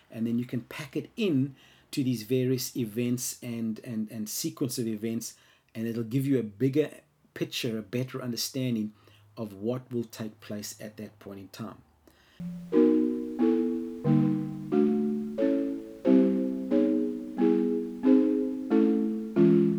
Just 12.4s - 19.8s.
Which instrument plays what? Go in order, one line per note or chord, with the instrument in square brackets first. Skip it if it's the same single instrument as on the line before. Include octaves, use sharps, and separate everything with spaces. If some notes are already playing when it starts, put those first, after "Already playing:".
Already playing: [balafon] F3
B3 D#4 F#4 A#4
B3 E4 A4
D3 G3 A#3 D#4
A3 D4 F#4
C#4 E4 A4 C#5
G3 C4 E4 G4 C5
B3 D#4 G#4 C#5
G3 B3 E4 G#4
C4 D#4 G#4 C5
A3 C#4 E4 A4
E3 G#3 C#4 F4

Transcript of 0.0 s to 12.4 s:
and then you can pack it in to these various events and, and, and sequence of events, and it'll give you a bigger picture, a better understanding of what will take place at that point in time.